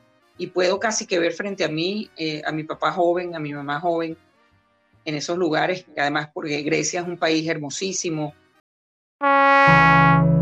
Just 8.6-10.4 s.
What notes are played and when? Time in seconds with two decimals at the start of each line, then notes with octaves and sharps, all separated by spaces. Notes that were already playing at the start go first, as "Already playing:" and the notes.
9.23 C#4
9.66 C#2 E3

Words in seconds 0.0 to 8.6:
y puedo casi que ver frente a mí, eh, a mi papá joven, a mi mamá joven, en esos lugares, además porque Grecia es un país hermosísimo,